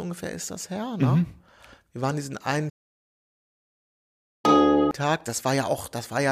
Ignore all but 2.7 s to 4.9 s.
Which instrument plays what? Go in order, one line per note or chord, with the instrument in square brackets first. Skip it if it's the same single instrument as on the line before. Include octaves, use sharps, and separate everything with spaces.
[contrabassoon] D2 [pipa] G#4